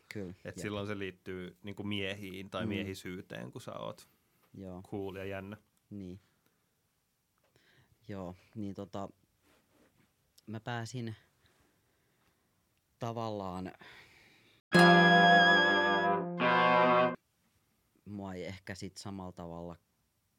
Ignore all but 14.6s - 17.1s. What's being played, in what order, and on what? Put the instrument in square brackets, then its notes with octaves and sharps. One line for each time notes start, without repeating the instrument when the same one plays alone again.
[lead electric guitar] G2 [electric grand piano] F3 [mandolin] F5 G#5 [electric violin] G#6
[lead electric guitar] B2 [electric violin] C5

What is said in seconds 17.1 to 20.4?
mua ei ehkä sit samalla tavalla